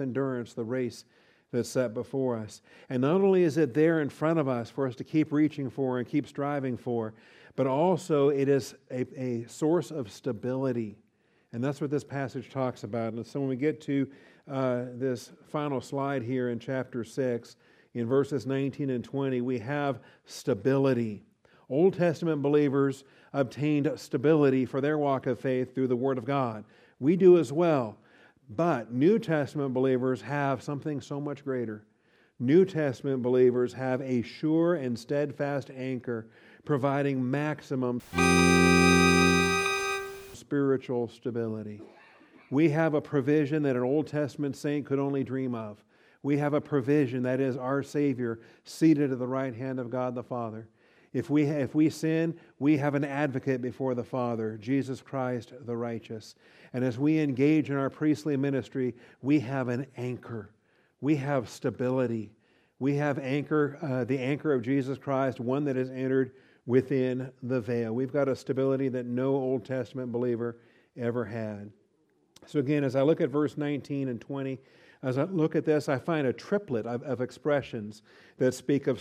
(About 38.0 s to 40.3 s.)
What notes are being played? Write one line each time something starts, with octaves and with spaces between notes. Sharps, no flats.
F2 G4 D#6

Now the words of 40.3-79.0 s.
spiritual stability. We have a provision that an Old Testament saint could only dream of. We have a provision that is our Savior seated at the right hand of God the Father. If we, if we sin, we have an advocate before the Father, Jesus Christ the righteous. And as we engage in our priestly ministry, we have an anchor. We have stability. We have anchor, uh, the anchor of Jesus Christ, one that has entered within the veil. We've got a stability that no Old Testament believer ever had. So, again, as I look at verse 19 and 20, as I look at this, I find a triplet of, of, expressions that speak of